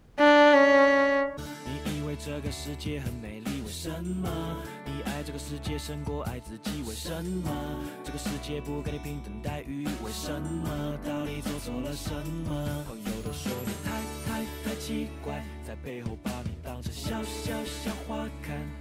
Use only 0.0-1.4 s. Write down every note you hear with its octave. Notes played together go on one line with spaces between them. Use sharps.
D4
C#4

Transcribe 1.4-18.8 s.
你以为这个世界很美丽？为什么？你爱这个世界胜过爱自己？为什么？这个世界不给你平等待遇？为什么？到底做错了什么？朋友都说你太太太奇怪，在背后把你当成小小小花看。